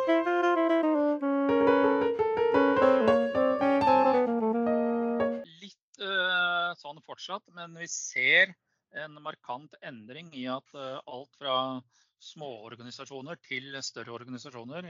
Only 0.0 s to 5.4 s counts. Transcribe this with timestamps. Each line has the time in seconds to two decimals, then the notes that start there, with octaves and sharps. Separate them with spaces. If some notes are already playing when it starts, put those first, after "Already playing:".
Already playing: C5
0.08 E4
0.26 F4
0.43 F4
0.56 E4
0.69 E4
0.83 D#4
0.95 D4
1.22 C#4
1.49 A#4
1.61 A#4
1.67 B4
1.84 A4
2.01 A#4
2.19 A4
2.37 A#4
2.54 C#4 B4
2.76 C5
2.81 C4 C#5
3.01 A3
3.08 A#3 C#5
3.35 C4 D5
3.61 C#4 G5
3.81 A5
3.87 C4 G#5
4.04 C4
4.13 B3
4.27 A#3
4.41 A3
4.54 A#3
4.66 D#5
5.20 C#5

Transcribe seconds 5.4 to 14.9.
litt sånn fortsatt. Men vi ser en markant endring i at uh, alt fra små organisasjoner til større organisasjoner.